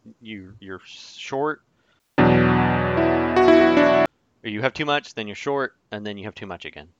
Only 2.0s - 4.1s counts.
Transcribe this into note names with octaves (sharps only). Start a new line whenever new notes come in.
E2 B2 F#3 D4
E4
F#4
E4
F#4
D4